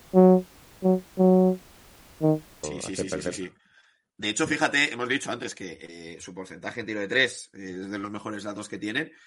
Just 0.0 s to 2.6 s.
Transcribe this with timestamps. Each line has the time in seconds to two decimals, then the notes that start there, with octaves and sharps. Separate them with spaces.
0.14 F#3
0.84 F#3
1.18 F#3
2.22 D#3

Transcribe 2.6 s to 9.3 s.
Sí, sí, hacia sí, sí, sí, perderlo. De hecho, fíjate, hemos dicho antes que eh, su porcentaje en tiro de tres es de los mejores datos que tienen.